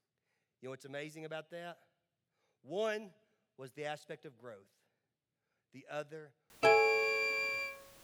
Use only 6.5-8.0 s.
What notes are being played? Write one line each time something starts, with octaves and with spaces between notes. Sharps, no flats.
A4 C#5 E5 G#5 D7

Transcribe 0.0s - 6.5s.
You know what's amazing about that? One was the aspect of growth, the other